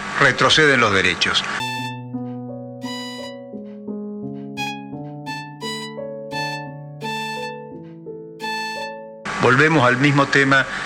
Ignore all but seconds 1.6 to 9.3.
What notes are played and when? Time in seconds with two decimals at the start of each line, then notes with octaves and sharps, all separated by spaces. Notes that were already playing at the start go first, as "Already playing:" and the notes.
Already playing: B2 A5
1.78 B2
2.13 B3
2.48 C#5
2.83 B3 B5
3.18 C#5
3.53 G#3
3.87 G#3
4.22 C#3
4.57 C#3 G#5
4.92 D3
5.27 D3 A5
5.62 A3 B5
5.97 C#5
6.32 D3 A5
6.67 D3
7.02 A3 A5
7.36 B4
7.72 E3
8.06 A4
8.41 A3 A5
8.76 C#5